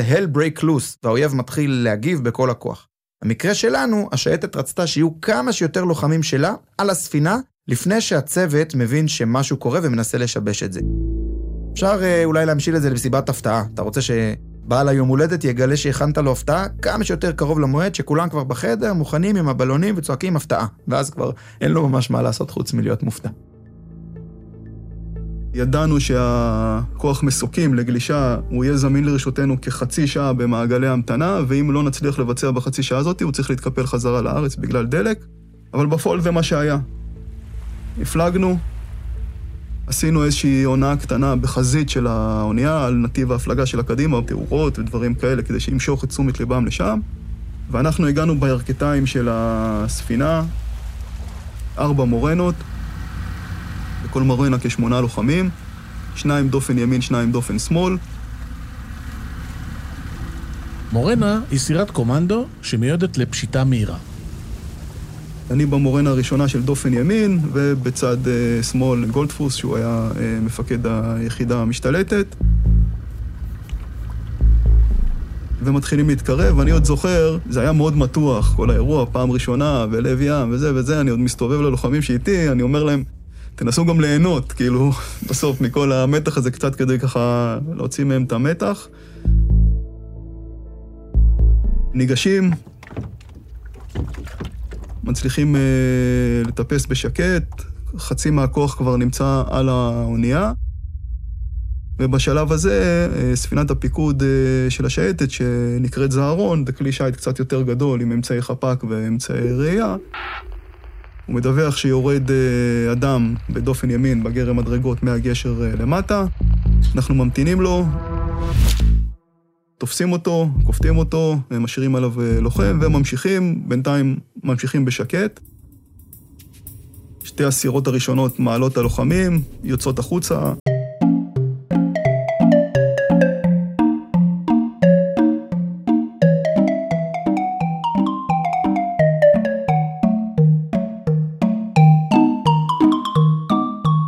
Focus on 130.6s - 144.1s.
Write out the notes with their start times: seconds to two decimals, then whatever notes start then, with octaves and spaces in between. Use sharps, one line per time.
130.66 C3 D#5
131.01 F3 A#3 C#4
131.36 C3
131.71 F3 A#3 C#4
131.95 D#5
132.05 C3 E5
132.28 E5
132.40 F3 A#3 C#4
132.52 D5
132.75 C3 C#5
132.98 C#5
133.10 F3 A#3 C#4
133.21 C5
133.44 F3
133.79 A#3 D#4
134.14 F3
134.48 A#3 D#4
134.82 F3 C#5
135.17 A#3 D#4
135.52 F3
135.87 A#3 D#4
136.22 E3 C#5
136.45 D#5
136.56 G3 C4 D#4
136.68 E5
136.91 E3 E5
137.14 F5
137.26 G3 C4 D#4
137.37 F#5
137.60 E3 G5
137.84 A#5
137.95 G3 C4 D#4
138.06 C6
138.29 E3 G5
138.45 F5
138.53 F#5
138.64 G3 C4 D#4
138.76 F5
138.99 D#3 D#5
139.22 D5
139.34 F#3 A3
139.45 C#5
139.68 D#3 F#5
140.03 F#3 A3
140.38 D#3
140.73 F#3 A3
141.07 D#3
141.42 F#3 A3
141.76 D#3 G5
142.11 G#3 B3 D#4 A5
142.46 D#3 A#5
142.69 B5
142.80 G#3 B3 D#4
142.92 C6
143.05 C6
143.15 D#3 C#6
143.50 G#3 B3 D#4 D6
143.85 D#3 C#6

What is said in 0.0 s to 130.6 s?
Hell Break Loose, והאויב מתחיל להגיב בכל הכוח. במקרה שלנו, השייטת רצתה שיהיו כמה שיותר לוחמים שלה על הספינה, לפני שהצוות מבין שמשהו קורה ומנסה לשבש את זה. אפשר אה, אולי להמשיל את זה למסיבת הפתעה. אתה רוצה שבעל היום הולדת יגלה שהכנת לו הפתעה כמה שיותר קרוב למועד, שכולם כבר בחדר, מוכנים עם הבלונים וצועקים הפתעה. ואז כבר אין לו ממש מה לעשות חוץ מלהיות מופתע. ידענו שהכוח מסוקים לגלישה, הוא יהיה זמין לרשותנו כחצי שעה במעגלי המתנה, ואם לא נצליח לבצע בחצי שעה הזאת, הוא צריך להתקפל חזרה לארץ בגלל דלק, אבל בפועל זה מה שהיה. הפלגנו, עשינו איזושהי הונאה קטנה בחזית של האונייה על נתיב ההפלגה של הקדימה, תאורות ודברים כאלה, כדי שימשוך את תשומת ליבם לשם. ואנחנו הגענו בירכתיים של הספינה, ארבע מורנות, בכל מרנה כשמונה לוחמים, שניים דופן ימין, שניים דופן שמאל. מורנה היא סירת קומנדו שמיועדת לפשיטה מהירה. אני במורנה הראשונה של דופן ימין, ובצד uh, שמאל גולדפוס, שהוא היה uh, מפקד היחידה המשתלטת. ומתחילים להתקרב, ואני עוד זוכר, זה היה מאוד מתוח, כל האירוע, פעם ראשונה, ולב ים, וזה וזה, אני עוד מסתובב ללוחמים שאיתי, אני אומר להם, תנסו גם ליהנות, כאילו, בסוף מכל המתח הזה, קצת כדי ככה להוציא מהם את המתח. ניגשים, מצליחים אה, לטפס בשקט, חצי מהכוח כבר נמצא על האונייה, ובשלב הזה אה, ספינת הפיקוד אה, של השייטת, שנקראת זהרון, זה כלי שיט קצת יותר גדול עם אמצעי חפ"ק ואמצעי ראייה, הוא מדווח שיורד אה, אדם בדופן ימין בגרם מדרגות מהגשר אה, למטה, אנחנו ממתינים לו, תופסים אותו, כופתים אותו, משאירים עליו אה, לוחם וממשיכים, בינתיים ממשיכים בשקט. שתי הסירות הראשונות מעלות הלוחמים, יוצאות החוצה,